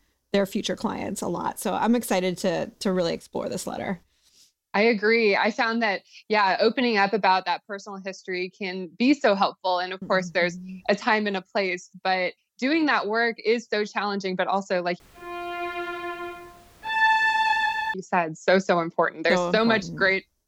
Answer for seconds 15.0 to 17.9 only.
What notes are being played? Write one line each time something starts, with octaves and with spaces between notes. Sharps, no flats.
F4
A5